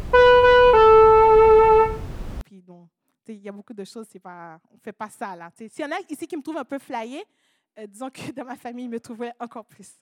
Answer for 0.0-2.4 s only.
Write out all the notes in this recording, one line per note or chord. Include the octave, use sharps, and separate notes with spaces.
B4
B4
A4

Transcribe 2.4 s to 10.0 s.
Puis bon, il y a beaucoup de choses, pas, on ne fait pas ça. là. S'il y en a ici qui me trouvent un peu flyé, euh, disons que dans ma famille, ils me trouvaient encore plus.